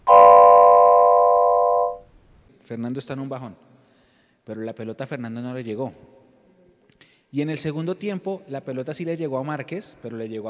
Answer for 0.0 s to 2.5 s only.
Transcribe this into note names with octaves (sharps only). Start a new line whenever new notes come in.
B4 D5 F5 G5 B5 C6